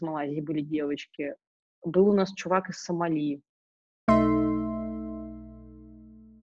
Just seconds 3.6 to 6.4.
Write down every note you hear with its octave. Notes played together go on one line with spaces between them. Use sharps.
B1 A3 D#4 E5 C6